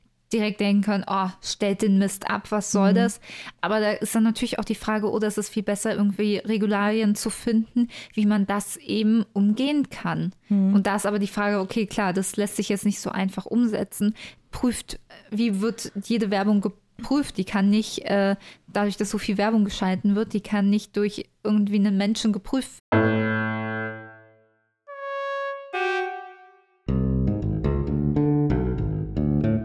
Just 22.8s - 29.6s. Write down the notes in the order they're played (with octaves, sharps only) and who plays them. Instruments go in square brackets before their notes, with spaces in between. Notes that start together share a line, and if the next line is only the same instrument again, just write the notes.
[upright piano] A2
[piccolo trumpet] C#5
[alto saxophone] F#4 [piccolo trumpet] G4
[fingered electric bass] C2
G#2
G#1
C#2
D2
D3
B1
G#1
D2
A2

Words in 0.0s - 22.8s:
direkt denken kann, oh, stellt den Mist ab, was soll das? Aber da ist dann natürlich auch die Frage, oh, das ist viel besser, irgendwie Regularien zu finden, wie man das eben umgehen kann. Und da ist aber die Frage, okay, klar, das lässt sich jetzt nicht so einfach umsetzen. Prüft, wie wird jede Werbung geprüft? Die kann nicht, äh, dadurch, dass so viel Werbung geschalten wird, die kann nicht durch irgendwie einen Menschen geprüft